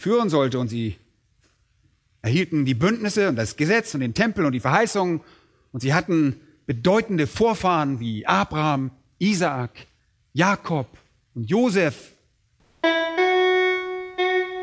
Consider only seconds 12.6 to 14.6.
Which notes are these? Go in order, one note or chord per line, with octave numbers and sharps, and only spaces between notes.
E4
F#4
F#4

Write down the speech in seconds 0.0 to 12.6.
führen sollte und sie erhielten die Bündnisse und das Gesetz und den Tempel und die Verheißungen und sie hatten bedeutende Vorfahren wie Abraham, Isaak, Jakob und Josef